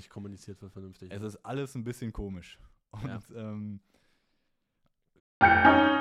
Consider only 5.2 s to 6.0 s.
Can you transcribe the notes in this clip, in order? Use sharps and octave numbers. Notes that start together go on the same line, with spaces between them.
F1 G5 G6 C#7
C#4 D#4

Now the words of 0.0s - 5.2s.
nicht kommuniziert wird vernünftig. Es ist alles ein bisschen komisch. Und Ja. ähm,